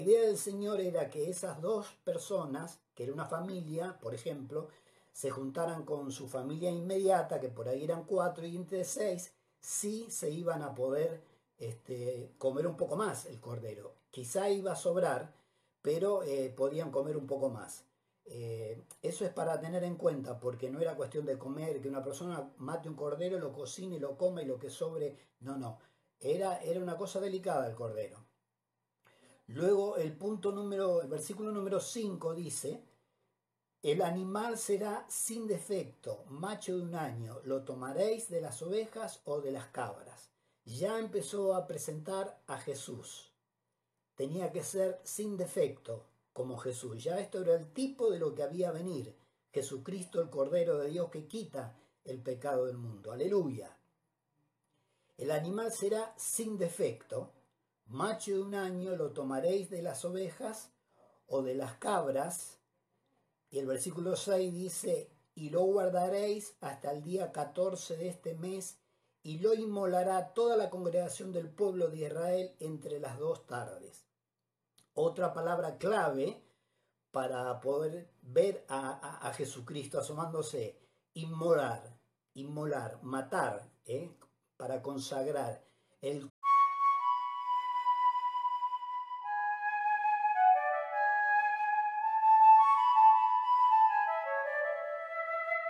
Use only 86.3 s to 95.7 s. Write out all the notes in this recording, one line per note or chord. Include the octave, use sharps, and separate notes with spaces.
C#6
C#6
B5
G#5
F#5
D5
E5
G#5
A5
A5
A5
C#6
B5
A5
B5
B5
A5
G#5
E5
C#5
D5
E5